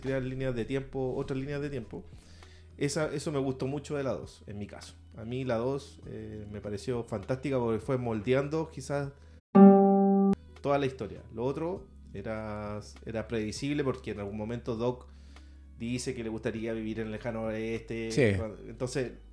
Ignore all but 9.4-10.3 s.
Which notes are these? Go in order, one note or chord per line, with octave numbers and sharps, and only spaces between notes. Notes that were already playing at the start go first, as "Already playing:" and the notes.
G3